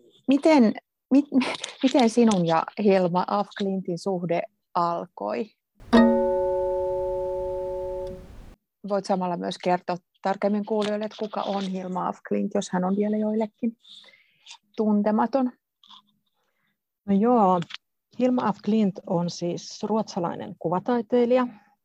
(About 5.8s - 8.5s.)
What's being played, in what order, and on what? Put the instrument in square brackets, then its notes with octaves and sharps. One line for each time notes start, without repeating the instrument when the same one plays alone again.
[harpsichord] A#3 E4 D#5 [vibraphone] F#4 C#5 A5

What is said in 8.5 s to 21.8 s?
Voit samalla myös kertoa tarkemmin kuulijoille, että kuka on Hilma Af Clint, jos hän on vielä joillekin tuntematon. No joo, Hilma af Klint on siis ruotsalainen kuvataiteilija,